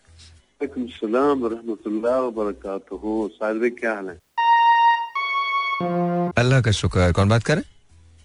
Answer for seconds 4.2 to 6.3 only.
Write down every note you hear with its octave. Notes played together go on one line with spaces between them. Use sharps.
A#5
C#6
F3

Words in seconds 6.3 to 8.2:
अल्लाह का शुक्र कौन बात कर रहे हैं?